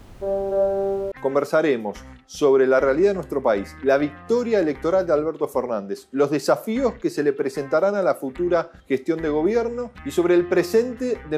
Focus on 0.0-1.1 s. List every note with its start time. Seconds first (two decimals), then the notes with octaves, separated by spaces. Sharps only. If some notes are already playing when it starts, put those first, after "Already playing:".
0.21 G3
0.51 G3